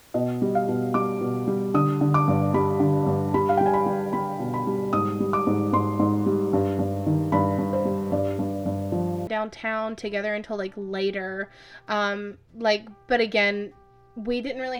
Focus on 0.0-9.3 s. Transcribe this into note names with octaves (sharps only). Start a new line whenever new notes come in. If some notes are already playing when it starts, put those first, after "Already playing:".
B2 D#5
G3
F5
B2
G3 D6
B2
G3
D3 D#6
D3
D6
G2
G3 B5
D3
G2
G3 B5
F5
G5
G3
G#5
B5
G3
G3 B5
B2
B5
G3
G#2 D#6
G3
D6
G#2
G#2 C6
G#2
G3
G2
G2
D#3
G2 B5
G2
C5
G3
G2 D5
G2
G2
F3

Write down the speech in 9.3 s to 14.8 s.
downtown together until like later. Um, like, but again, we didn't really